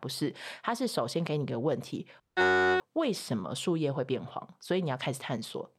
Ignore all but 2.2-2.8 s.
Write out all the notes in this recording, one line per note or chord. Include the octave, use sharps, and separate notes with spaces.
F#2 F#4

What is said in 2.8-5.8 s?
为什么树叶会变黄？所以你要开始探索。